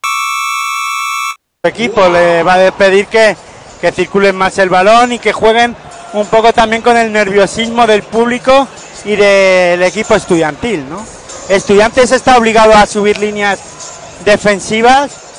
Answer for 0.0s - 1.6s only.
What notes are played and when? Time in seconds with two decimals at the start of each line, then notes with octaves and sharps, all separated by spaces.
0.04 C#6 D6 E6